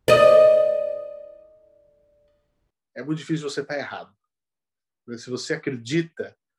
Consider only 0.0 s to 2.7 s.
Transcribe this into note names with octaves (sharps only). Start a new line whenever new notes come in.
D5 D#5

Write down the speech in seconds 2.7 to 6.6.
é muito difícil você estar tá errado. Mas se você acredita,